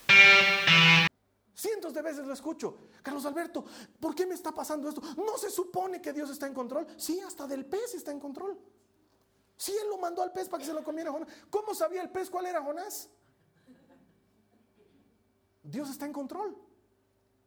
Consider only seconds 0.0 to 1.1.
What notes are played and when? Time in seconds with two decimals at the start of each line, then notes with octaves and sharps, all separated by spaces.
0.10 G3
0.68 E3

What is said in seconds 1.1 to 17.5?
Cientos de veces lo escucho. Carlos Alberto, ¿por qué me está pasando esto? No se supone que Dios está en control. Sí, hasta del pez está en control. Si él lo mandó al pez para que se lo comiera Jonás. ¿Cómo sabía el pez cuál era Jonás? Dios está en control.